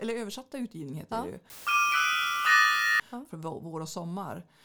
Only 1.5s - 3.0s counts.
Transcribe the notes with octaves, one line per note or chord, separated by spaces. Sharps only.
D6 F6 D#7
D#6 E6 F#6 B6 D7 D#7
D6 D#6 F#6 A6 A#6 D#7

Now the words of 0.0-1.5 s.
Eller översatta utgivning heter Ja, det ju.